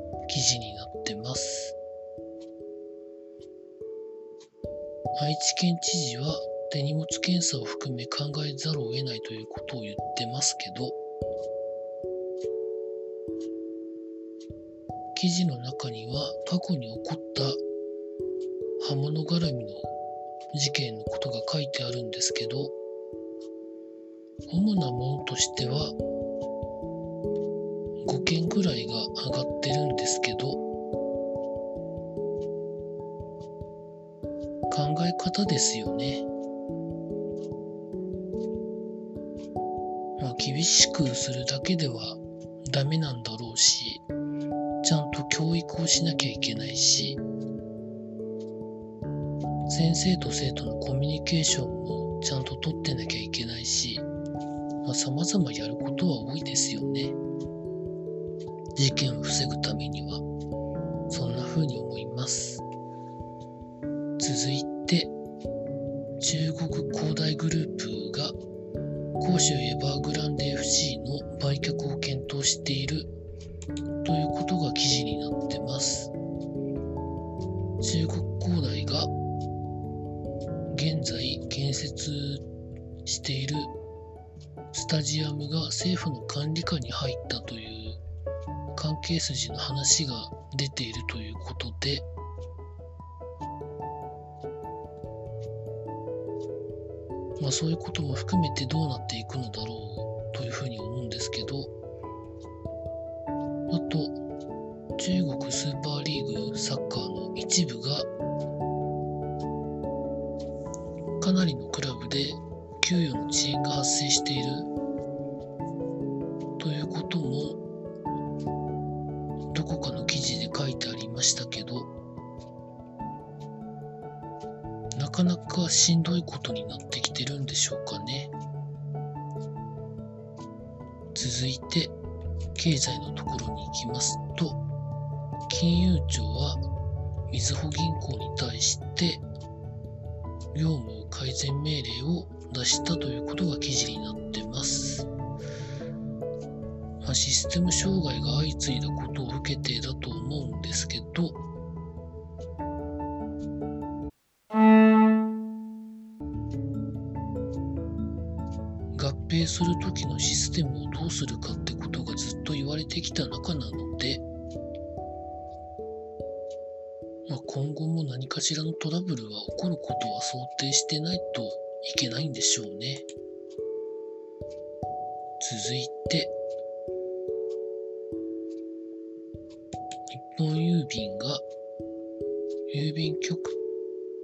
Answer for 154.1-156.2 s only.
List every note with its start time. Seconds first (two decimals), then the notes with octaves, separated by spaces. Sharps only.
154.53 A3